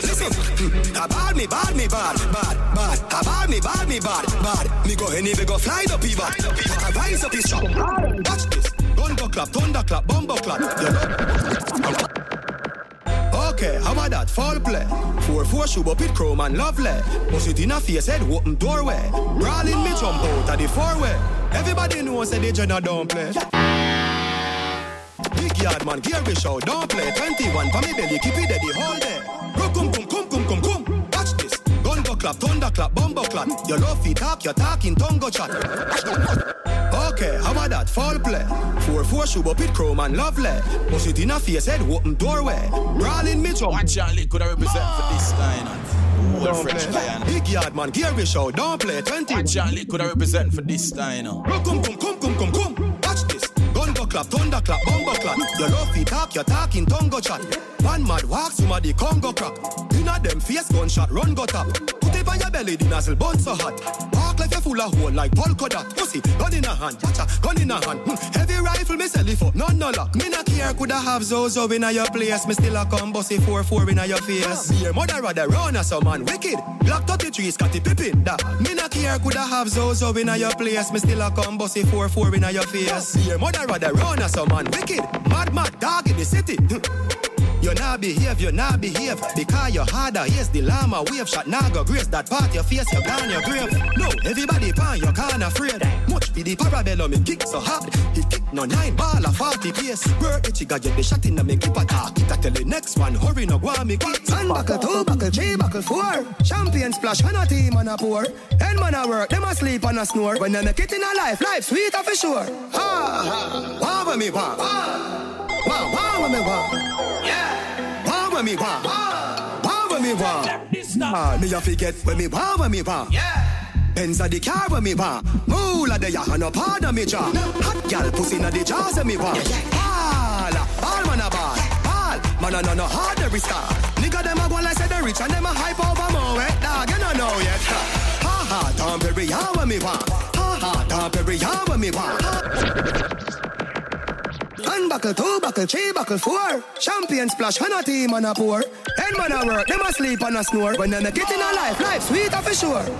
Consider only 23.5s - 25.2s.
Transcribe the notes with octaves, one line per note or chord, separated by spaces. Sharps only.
E2 F#4 A#4